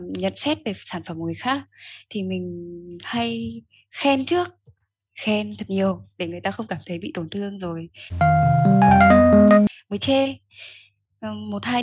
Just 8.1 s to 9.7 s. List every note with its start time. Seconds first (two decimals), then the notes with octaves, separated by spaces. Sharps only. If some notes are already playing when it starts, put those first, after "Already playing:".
Already playing: F2
8.21 D#3 F5
8.43 C3
8.65 G3
8.82 G#5
8.88 F2 G5
9.01 F5
9.10 B3 D#5
9.33 G#3
9.51 D#5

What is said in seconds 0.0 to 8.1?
nhận xét về sản phẩm của người khác thì mình hay khen trước khen thật nhiều để người ta không cảm thấy bị tổn thương rồi